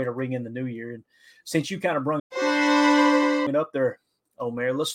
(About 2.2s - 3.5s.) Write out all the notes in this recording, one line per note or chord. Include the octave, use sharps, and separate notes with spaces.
D4 F#4 C5 B5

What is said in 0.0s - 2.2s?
to ring in the new year. And since you kind of brung